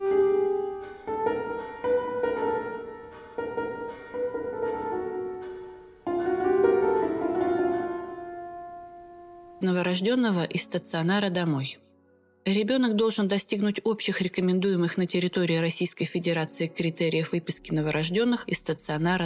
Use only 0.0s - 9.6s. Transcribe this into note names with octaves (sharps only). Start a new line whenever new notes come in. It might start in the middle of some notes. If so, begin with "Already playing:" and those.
Already playing: G4
G#4
A4
A#4
B4
A#4
A4
A#4
A#4
A#4
B4
A#4
A4
A#4
A4
F#4
F4
F#4
F#4
G4
A#4
A4
E4
F4
F#4
F4
F4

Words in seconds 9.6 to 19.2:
новорожденного из стационара домой– Ребенок должен достигнуть общих рекомендуемых на территории Российской Федерации критериев выписки новорожденных из стационара